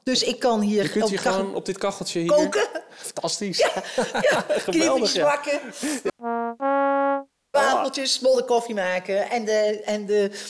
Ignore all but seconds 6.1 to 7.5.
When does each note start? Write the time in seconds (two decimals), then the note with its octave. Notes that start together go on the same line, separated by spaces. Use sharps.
6.22 A#3
6.62 C#4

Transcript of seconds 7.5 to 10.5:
wafels, bolle koffie maken. En de, en de